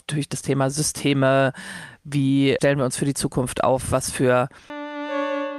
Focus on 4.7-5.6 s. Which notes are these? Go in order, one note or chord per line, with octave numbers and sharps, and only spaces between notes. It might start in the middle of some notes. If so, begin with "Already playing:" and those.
Already playing: D4
C#5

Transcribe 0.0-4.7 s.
natürlich das Thema Systeme. Wie stellen wir uns für die Zukunft auf? Was für